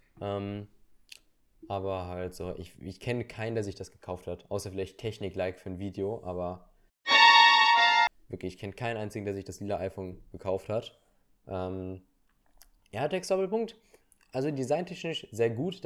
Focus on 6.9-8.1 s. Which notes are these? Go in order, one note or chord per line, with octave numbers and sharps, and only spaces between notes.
A5 A#5 C#6 A#6
F5 A5 A#5